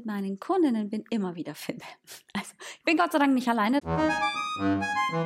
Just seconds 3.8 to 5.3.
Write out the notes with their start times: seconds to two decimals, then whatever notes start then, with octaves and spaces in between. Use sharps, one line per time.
3.84 E2
3.97 D#4
4.09 G#5
4.22 D6
4.35 D#6
4.58 G2
4.81 G#5
4.96 C6
5.11 E3